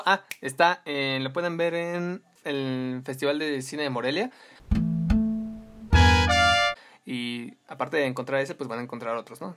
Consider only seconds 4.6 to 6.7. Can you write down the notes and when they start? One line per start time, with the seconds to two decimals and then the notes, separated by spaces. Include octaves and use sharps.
4.71 E3 A3
5.10 A3
5.93 E2 G2 A#4 B4 G#5
6.28 D5 F5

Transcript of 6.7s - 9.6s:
Y aparte de encontrar ese, pues van a encontrar otros, ¿no?